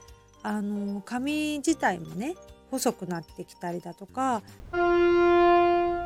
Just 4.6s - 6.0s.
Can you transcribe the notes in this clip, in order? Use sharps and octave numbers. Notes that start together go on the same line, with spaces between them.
F4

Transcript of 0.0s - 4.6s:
あの髪自体もね細くなってきたりだとか